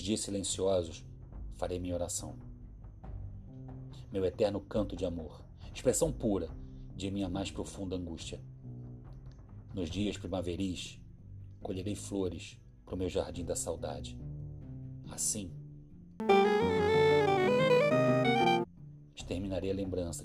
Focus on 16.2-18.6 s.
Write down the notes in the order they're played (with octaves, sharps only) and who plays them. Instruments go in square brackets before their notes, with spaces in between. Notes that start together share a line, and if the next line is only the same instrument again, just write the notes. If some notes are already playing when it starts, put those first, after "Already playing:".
Already playing: [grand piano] A3
[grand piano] G3 [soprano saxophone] G4
[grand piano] G3 [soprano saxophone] G#4
[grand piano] F#2 [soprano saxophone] A#4
[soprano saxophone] A4
[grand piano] F#2 [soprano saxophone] G#4
[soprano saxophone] A4
[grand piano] D3
D4
[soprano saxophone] G#4
[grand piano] B2 [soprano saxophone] G4
[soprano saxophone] F#4
[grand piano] G#3
[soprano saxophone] B4
[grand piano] D#3 [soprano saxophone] C5
[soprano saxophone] B4
[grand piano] D#3
[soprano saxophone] D5
[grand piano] C3 [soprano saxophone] D#5
[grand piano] C3
[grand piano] A#3 [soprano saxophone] F#5
[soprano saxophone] G5
[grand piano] F3
[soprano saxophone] G5